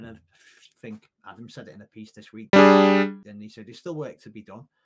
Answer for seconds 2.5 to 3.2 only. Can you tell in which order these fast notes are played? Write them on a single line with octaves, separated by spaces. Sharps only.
G3 D4 G#4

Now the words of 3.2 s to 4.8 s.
Then he said there's still work to be done,